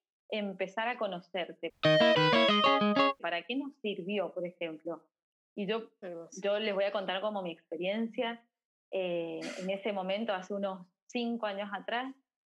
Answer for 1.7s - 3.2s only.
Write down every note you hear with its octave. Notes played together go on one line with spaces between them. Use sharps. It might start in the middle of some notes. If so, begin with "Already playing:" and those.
D#3 D#5
A#3 E4
D#3 B4
A#3 E4 C#5
G#3 D#5
C#4 G#4 C#5
G#3
C#4 G#4 C#5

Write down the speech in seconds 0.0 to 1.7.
empezar a conocerte?